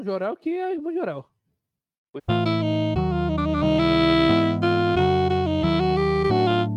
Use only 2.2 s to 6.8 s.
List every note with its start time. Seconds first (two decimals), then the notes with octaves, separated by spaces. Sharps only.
2.28 A2 E3 A3 F4
2.45 E4
2.62 D#4
2.95 D#2 D#3 F#3 F#4
3.12 F4
3.29 D#4
3.37 D4
3.46 D#4
3.54 D4
3.62 C#2 C3 D#3 G3 D#4
3.79 E4
4.29 G#2 E3 G#3 B3
4.62 F4
4.96 F2 C#3 F#3 F#4
5.30 F#4
5.46 D#4
5.62 D#2 D#3 F#3 E4
5.80 F#4
5.97 G4
6.24 G4
6.29 A2 F#3 A3 D4 F#4
6.47 F4